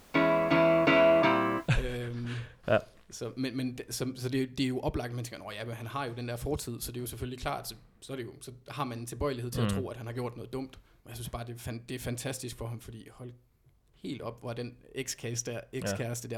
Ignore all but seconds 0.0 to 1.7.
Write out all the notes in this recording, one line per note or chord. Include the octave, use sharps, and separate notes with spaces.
E2 E3 G#3 C#4 E4
E2 E3 G#3 C#4 E4
E2 E3 G#3 C#4 E4
A#2 G3 C4 E4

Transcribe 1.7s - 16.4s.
øhm, ja. Så, men, men så, så det, det er jo oplagt, at man tænker, ja, han har jo den der fortid, så det er jo selvfølgelig klart, så, så, er det jo, så har man en tilbøjelighed til mm. at tro, at han har gjort noget dumt. Jeg synes bare, det er, fan, det er fantastisk for ham, fordi hold helt op, hvor den ekskæreste der, ekskæreste ja.